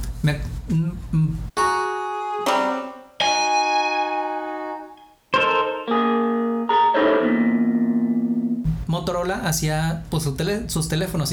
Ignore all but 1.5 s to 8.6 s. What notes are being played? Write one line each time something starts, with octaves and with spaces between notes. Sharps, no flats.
F#4 G#4 A#5
F#3 G3 C4
D#4 F#4 G#5
D#4 A4 A#4 C5
A#3 G#4
G#4 A#5
D#4 E4 A4 C5 C#5
E2 A#2